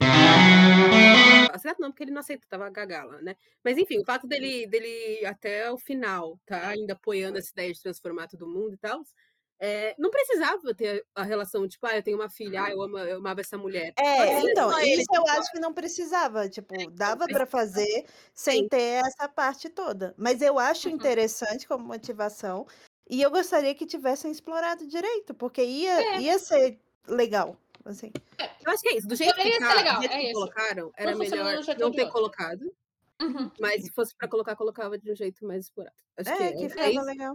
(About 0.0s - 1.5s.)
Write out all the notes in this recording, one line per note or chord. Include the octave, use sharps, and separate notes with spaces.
C3
D#3
E3
F#3
A3
B3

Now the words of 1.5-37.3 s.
Aceitado não, porque ele não aceitou, tava gagala, né? Mas enfim, o fato dele, dele até o final, tá? Ainda apoiando essa ideia de transformar todo mundo e tal é, não precisava ter a relação, tipo, ah, eu tenho uma filha, ah, eu, amo, eu amava essa mulher. É, então, isso eu acho que não precisava, tipo, dava para fazer sem Sim. ter essa parte toda. Mas eu acho uhum. interessante como motivação e eu gostaria que tivessem explorado direito, porque ia, é. ia ser legal. Assim. É, eu acho que é isso. Do jeito que, tá, legal, jeito é que colocaram, era melhor não ter colocado. Uhum. Mas se fosse pra colocar, colocava de um jeito mais explorado. Acho é, que, que é, é legal.